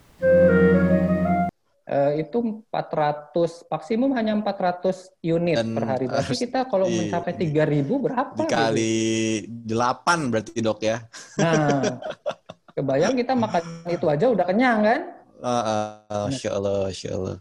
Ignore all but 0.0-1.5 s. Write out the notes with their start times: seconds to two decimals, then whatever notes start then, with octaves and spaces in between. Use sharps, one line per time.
0.22 F2 D#3 F#3 C5
0.48 A#4
0.74 C#5
0.91 D#5
1.08 D#5
1.25 F5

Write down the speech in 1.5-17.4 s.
Uh, itu 400 maksimum hanya 400 unit Dan per hari. Berarti kita kalau iya, mencapai 3000 berapa? Dikali gitu? 8 berarti dok ya. Nah, kebayang kita makan itu aja udah kenyang kan? Uh, uh, Insya Allah, Insya Allah.